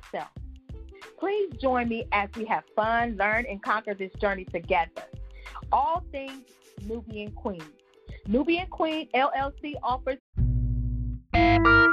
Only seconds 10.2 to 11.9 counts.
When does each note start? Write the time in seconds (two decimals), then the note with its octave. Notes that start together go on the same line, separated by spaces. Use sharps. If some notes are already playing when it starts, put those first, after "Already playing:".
10.37 A1 B2
11.34 G#1 G2 B3 E4 F5
11.65 A#4 D6 F6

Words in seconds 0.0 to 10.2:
self. Please join me as we have fun, learn, and conquer this journey together. All things Nubian Queen. Nubian Queen LLC offers